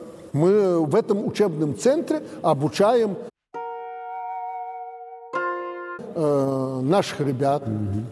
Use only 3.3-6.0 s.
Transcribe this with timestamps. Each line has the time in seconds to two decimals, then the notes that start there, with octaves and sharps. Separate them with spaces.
3.54 A#4 F#5
5.33 F4 C5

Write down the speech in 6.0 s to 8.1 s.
э, наших ребят угу.